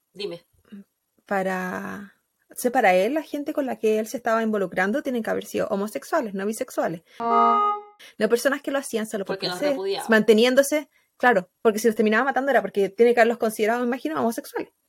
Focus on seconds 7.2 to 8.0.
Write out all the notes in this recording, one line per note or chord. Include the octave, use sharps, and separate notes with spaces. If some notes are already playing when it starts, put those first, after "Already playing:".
Already playing: A#3
G#4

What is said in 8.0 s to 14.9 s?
No personas que lo hacían solo por Porque placer, repudiaba. manteniéndose, claro, porque si los terminaba matando era porque tiene que haberlos considerado, me imagino, homosexuales.